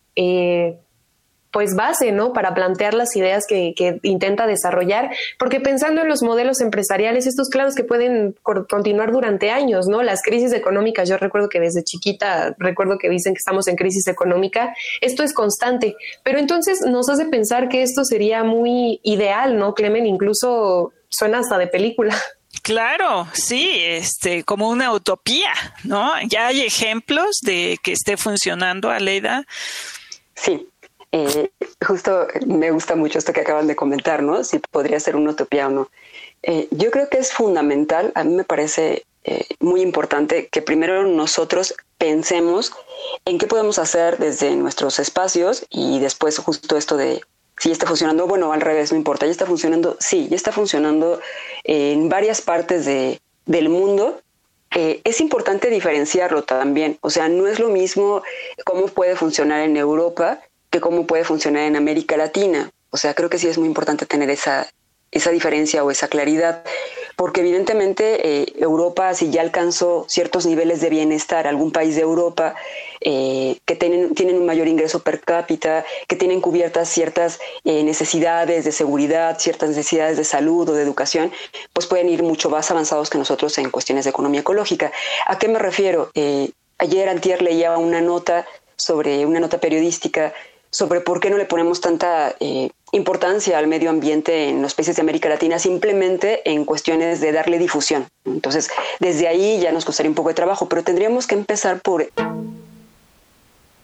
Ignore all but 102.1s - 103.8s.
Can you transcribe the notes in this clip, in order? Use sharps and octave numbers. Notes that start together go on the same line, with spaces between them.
E3 A3 A#4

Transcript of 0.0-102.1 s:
eh, pues base, ¿no? Para plantear las ideas que, intenta desarrollar, porque pensando en los modelos empresariales, estos claros que pueden continuar durante años, ¿no? Las crisis económicas, yo recuerdo que desde chiquita, recuerdo que dicen que estamos en crisis económica, esto es constante, pero entonces nos hace pensar que esto sería muy ideal, ¿no, Clemen? Incluso suena hasta de película. Claro, sí, este, como una utopía, ¿no? Ya hay ejemplos de que esté funcionando, Aleida. Sí, eh, justo me gusta mucho esto que acaban de comentar, ¿no? Si podría ser una utopía o no. Eh, yo creo que es fundamental, a mí me parece eh, muy importante que primero nosotros pensemos en qué podemos hacer desde nuestros espacios y después justo esto de si está funcionando, bueno, al revés, no importa, ya está funcionando, sí, ya está funcionando en varias partes de, del mundo es importante diferenciarlo también. O sea, no es lo mismo cómo puede funcionar en Europa cómo puede funcionar en América Latina. O sea, creo que sí es muy importante tener esa, esa diferencia o esa claridad, porque evidentemente eh, Europa, si ya alcanzó ciertos niveles de bienestar, algún país de Europa eh, que tienen, un mayor ingreso per cápita, que tienen cubiertas ciertas eh, necesidades de seguridad, ciertas necesidades de salud o de educación, pues pueden ir mucho más avanzados que nosotros en cuestiones de economía ecológica. ¿A qué me refiero? ayer antier leía una nota sobre una nota periodística sobre por qué no le ponemos tanta eh, importancia al medio ambiente en los países de América Latina simplemente en cuestiones de darle difusión. Entonces, desde ahí ya nos costaría un poco de trabajo, pero tendríamos que empezar por